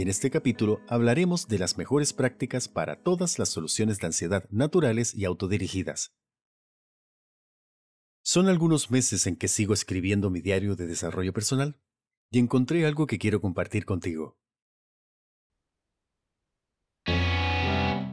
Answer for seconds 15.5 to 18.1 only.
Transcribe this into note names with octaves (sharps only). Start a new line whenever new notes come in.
F2 B3 C#4
C3 G3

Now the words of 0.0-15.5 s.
en este capítulo hablaremos de las mejores prácticas para todas las soluciones de ansiedad naturales y autodirigidas. Son algunos meses en que sigo escribiendo mi diario de desarrollo personal y encontré algo que quiero compartir contigo.